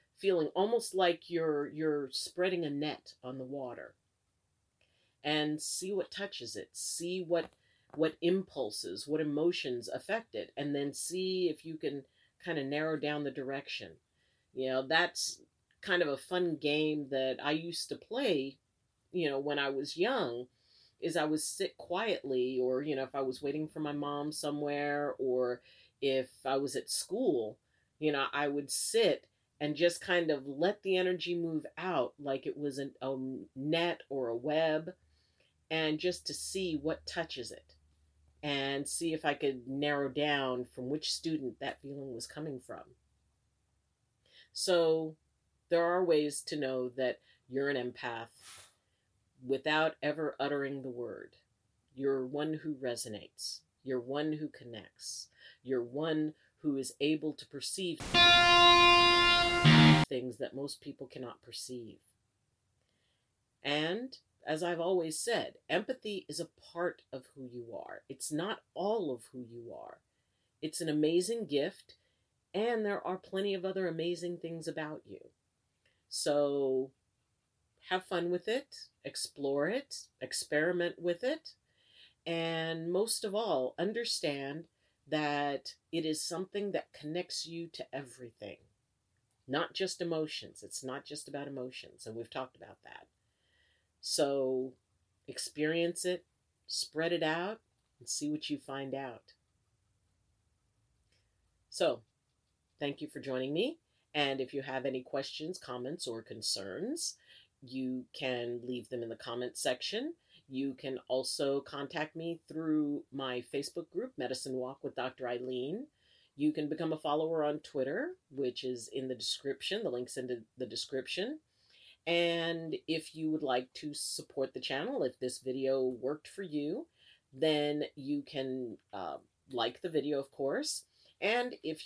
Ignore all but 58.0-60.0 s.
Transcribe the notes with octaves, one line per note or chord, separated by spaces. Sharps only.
F4
D#2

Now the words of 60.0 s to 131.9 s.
things that most people cannot perceive. And as I've always said, empathy is a part of who you are. It's not all of who you are. It's an amazing gift, and there are plenty of other amazing things about you. So have fun with it, explore it, experiment with it, and most of all, understand that it is something that connects you to everything, not just emotions. It's not just about emotions, and we've talked about that. So experience it, spread it out, and see what you find out. So, thank you for joining me. And if you have any questions, comments, or concerns, you can leave them in the comment section. You can also contact me through my Facebook group, Medicine Walk with Dr. Ayleen. You can become a follower on Twitter, which is in the description. The link's in the description. And if you would like to support the channel, if this video worked for you, then you can uh, like the video, of course. And if